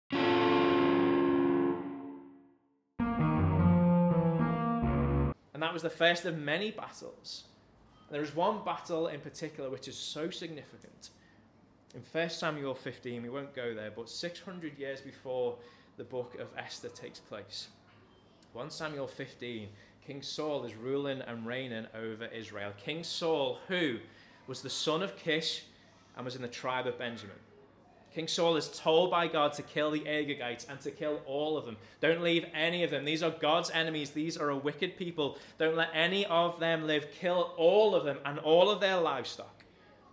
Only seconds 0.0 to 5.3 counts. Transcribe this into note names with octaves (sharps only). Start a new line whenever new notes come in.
C#4 F4 A4
A#3
D#3
F#2
F3
E3
A#3
C#2